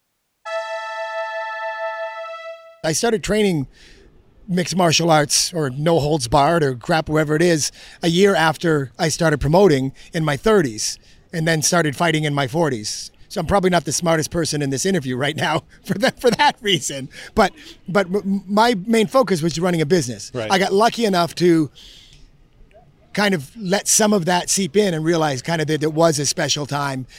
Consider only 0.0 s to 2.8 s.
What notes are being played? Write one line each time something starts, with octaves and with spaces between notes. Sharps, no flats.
E5 A5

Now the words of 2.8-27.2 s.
I started training mixed martial arts or no holds barred or crap whatever it is a year after I started promoting in my 30s and then started fighting in my 40s so I'm probably not the smartest person in this interview right now for that for that reason. But but m- my main focus was running a business. Right. I got lucky enough to kind of let some of that seep in and realize kind of that it was a special time.